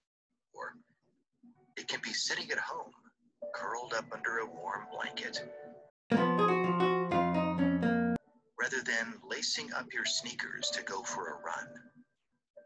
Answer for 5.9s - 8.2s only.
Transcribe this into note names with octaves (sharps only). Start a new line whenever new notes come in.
A#3
F3 B3
G#4
F#4
F3
F#4
F2 F4
D#4
F2 C#4
A#3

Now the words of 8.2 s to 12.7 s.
rather than lacing up your sneakers to go for a run.